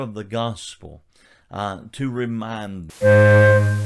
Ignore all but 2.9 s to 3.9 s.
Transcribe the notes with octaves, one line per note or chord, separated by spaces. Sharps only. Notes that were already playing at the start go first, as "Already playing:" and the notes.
G#2 C5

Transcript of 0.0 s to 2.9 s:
of the gospel uh, to remind